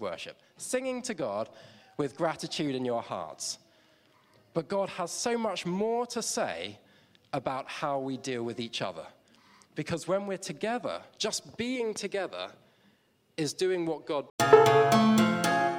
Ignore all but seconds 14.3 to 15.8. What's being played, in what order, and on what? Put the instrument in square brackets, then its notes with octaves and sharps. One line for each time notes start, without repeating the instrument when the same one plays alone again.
[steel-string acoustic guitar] C#3
[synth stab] A4
[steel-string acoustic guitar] C#3
A3
F3
C#3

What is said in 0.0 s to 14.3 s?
worship. Singing to God with gratitude in your hearts. But God has so much more to say about how we deal with each other. Because when we're together, just being together is doing what God